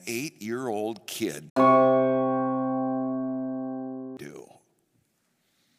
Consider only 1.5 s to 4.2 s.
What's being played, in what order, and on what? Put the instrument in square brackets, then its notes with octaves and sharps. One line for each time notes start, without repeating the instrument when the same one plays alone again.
[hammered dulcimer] C3 G4 C#6